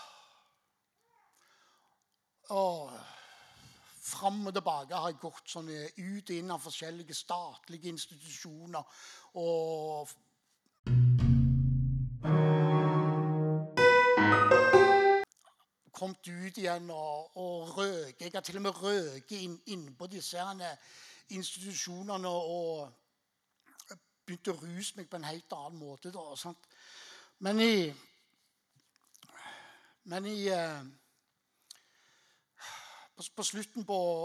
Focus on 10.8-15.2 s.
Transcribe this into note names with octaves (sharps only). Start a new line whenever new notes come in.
B2
D#1 C3
D3 D#3 F#3
B4
G#2
D#6
C5
G4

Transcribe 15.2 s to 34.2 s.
kommet ut igjen og, og røket. Jeg har til og med røket inn, på disse herne institusjonene og begynt å ruse meg på en helt annen måte. Da? Men i Men i eh, på, på slutten på